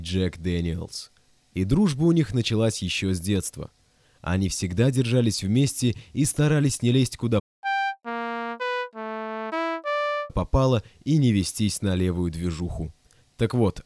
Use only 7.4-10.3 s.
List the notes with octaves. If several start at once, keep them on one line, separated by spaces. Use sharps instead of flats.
G5
A#3
B4
A3
E4
D5